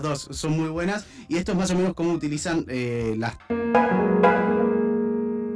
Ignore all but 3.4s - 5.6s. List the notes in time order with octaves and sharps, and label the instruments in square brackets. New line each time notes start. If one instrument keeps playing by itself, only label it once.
[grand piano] A#3
[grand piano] A#3 [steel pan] B4 F5 G#5
[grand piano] F#3
G#3
[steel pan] B4 F5 G#5
[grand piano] G#3
A#3
A#3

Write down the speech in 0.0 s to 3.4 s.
dos son muy buenas. Y esto es más o menos cómo utilizan eh, las